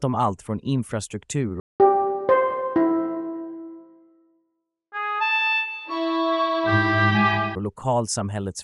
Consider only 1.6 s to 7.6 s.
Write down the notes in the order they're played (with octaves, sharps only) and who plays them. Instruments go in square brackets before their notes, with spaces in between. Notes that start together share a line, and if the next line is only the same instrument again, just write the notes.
[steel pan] G4
C5
E4
[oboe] G#4
A5
[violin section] E4 [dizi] C#6
[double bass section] G#2 [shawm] G4 [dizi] G6
[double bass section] G#3 [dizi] G#5